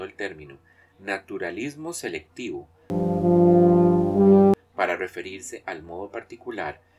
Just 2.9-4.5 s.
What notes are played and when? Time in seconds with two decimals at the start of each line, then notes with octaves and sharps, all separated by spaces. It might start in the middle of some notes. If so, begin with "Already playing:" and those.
Already playing: G2 F3
3.21 F3
4.16 G3